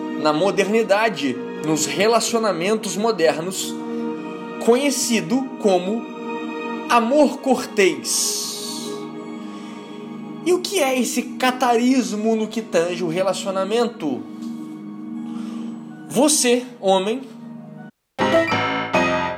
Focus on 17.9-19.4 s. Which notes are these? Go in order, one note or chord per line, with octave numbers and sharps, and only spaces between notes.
G#2 C3 C4
E4 E5 A#6
A1 E6 D7
C2 F2 D#5 D#7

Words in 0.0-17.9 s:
na modernidade, nos relacionamentos modernos, conhecido como amor cortês. E o que é esse catarismo no que tange o relacionamento? Você, homem,